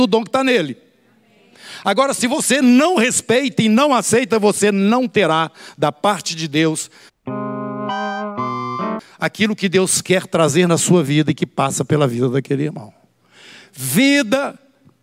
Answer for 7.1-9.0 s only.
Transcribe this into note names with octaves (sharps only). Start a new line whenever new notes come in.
C3 G#3
G5 B5
B2 C6 D6
F#3 G3 A3 D#4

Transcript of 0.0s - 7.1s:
do dom que está nele. Agora, se você não respeita e não aceita, você não terá da parte de Deus